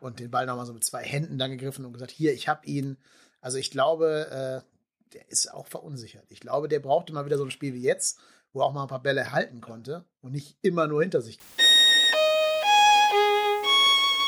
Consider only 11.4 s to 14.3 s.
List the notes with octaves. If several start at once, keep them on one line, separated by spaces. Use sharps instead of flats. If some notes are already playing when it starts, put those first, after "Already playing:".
A#6
D#5
G#5
G#4
C#6